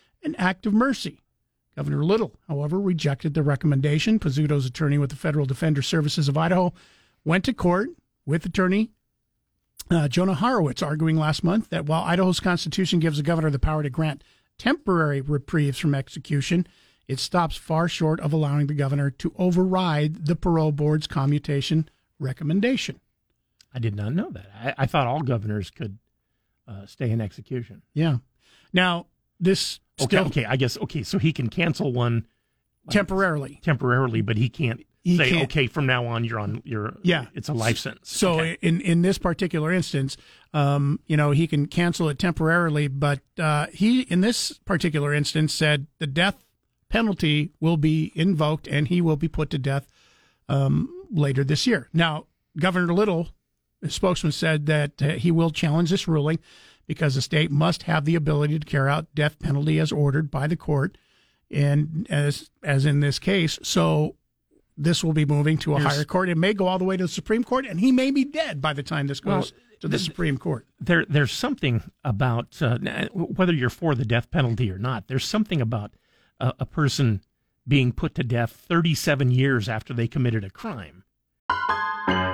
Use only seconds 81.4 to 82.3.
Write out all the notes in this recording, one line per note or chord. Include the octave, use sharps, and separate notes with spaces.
B5 C6 F6 F#6
A5 C6 D#6 G#6
F#2 G6 C7 F#7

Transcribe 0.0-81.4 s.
an act of mercy. Governor Little, however, rejected the recommendation. Pizzuto's attorney with the Federal Defender Services of Idaho went to court with attorney uh, Jonah Horowitz arguing last month that while Idaho's constitution gives the governor the power to grant temporary reprieves from execution, it stops far short of allowing the governor to override the parole board's commutation recommendation. I did not know that. I, I thought all governors could uh, stay in execution. Yeah. Now this okay, still okay, I guess okay, so he can cancel one temporarily. temporarily, but he can't He say okay from now on you're on you're Yeah. it's a life sentence. So Okay. in in this particular instance, um, you know, he can cancel it temporarily, but uh, he in this particular instance said the death penalty will be invoked and he will be put to death um, later this year. Now, Governor Little, spokesman, said that uh, he will challenge this ruling because the state must have the ability to carry out death penalty as ordered by the court, and as as in this case, so this will be moving to a higher court. It may go all the way to the Supreme Court, and he may be dead by the time this goes Well, to the th- Supreme Court. there there's something about uh, whether you're for the death penalty or not. There's something about a, a person being put to death 37 years after they committed a crime,